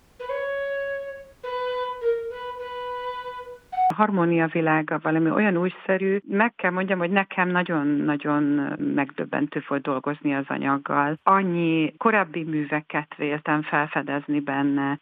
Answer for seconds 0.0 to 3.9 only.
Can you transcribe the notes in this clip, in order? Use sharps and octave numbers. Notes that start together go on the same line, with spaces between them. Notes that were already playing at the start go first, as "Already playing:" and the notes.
B4
C#5
B4
A#4
B4
B4
F#5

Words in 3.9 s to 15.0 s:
harmónia világa valami olyan újszerű. Meg kell mondjam, hogy nekem nagyon-nagyon megdöbbentő volt dolgozni az anyaggal. Annyi korábbi műveket véltem felfedezni benne,